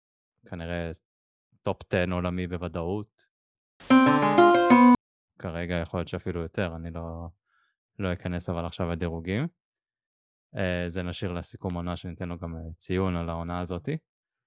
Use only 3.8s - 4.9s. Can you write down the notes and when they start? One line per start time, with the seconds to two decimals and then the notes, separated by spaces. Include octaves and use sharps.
3.90 C4
4.06 D3
4.22 G#3
4.38 F4
4.54 C5
4.70 B3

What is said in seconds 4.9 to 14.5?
כרגע יכול להיות שאפילו יותר, אני לא, לא אכנס אבל עכשיו לדירוגים. אה, זה נשאיר לסיכום עונה שניתן לו גם ציון על העונה הזאתי.